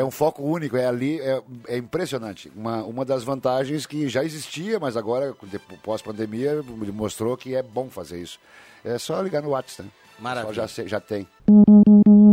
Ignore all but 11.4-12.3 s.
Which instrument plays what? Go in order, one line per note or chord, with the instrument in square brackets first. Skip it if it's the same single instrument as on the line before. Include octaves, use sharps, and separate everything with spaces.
[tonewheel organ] G#3
G#3
G#3
G#3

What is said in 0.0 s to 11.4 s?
é um foco único, é ali, é, é impressionante. Uma, uma das vantagens que já existia, mas agora, de- pós-pandemia, mostrou que é bom fazer isso. É só ligar no WhatsApp, né? Maravilha. Só já, já tem.